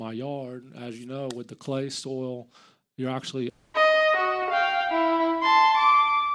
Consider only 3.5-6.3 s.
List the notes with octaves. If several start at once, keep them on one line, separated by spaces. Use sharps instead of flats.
D#5
F#4
F5 G5
E4
A5 C6
D6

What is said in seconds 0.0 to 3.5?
my yard. As you know, with the clay soil, you're actually